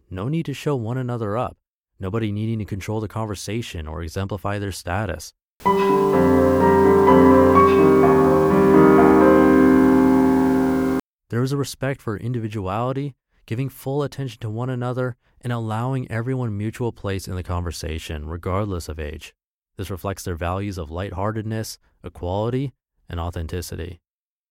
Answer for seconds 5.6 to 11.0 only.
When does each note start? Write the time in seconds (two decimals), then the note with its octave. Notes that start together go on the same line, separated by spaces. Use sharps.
5.65 G3 B5
5.89 D3
6.13 F2
6.37 C4
6.60 G3 A#5
6.84 D3
7.07 F2 B5
7.31 C4
7.55 G3 C#6
7.79 D#3
8.03 D#2
8.26 C4
8.50 G3
8.74 D#3
8.98 D#2
9.21 C4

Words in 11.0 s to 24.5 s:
There is a respect for individuality, giving full attention to one another, and allowing everyone mutual place in the conversation, regardless of age. This reflects their values of lightheartedness, equality, and authenticity.